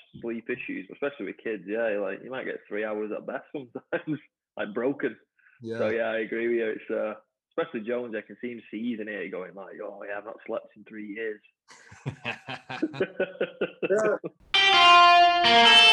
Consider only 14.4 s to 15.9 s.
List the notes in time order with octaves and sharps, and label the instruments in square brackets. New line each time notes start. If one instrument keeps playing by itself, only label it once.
[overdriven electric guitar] G4
F4
A#3
A4